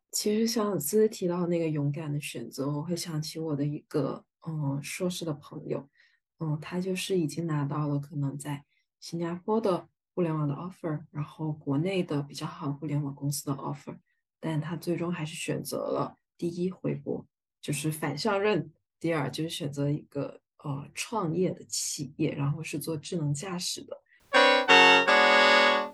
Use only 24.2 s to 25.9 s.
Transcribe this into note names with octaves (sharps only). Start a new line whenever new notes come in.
C4 D4 B4 C#5
C#3 F#3 A#4 F#5 A5
G#3 B3 D4 F#4 C#5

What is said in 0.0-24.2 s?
其实，小思提到那个勇敢的选择，我会想起我的一个。嗯，硕士的朋友，嗯，他就是已经拿到了可能在 新加坡的互联网的 offer，然后国内的比较好互联网公司的 offer，但他最终还是选择了第一回国，就是反向任；第二就是选择一个呃创业的企业，然后是做智能驾驶的。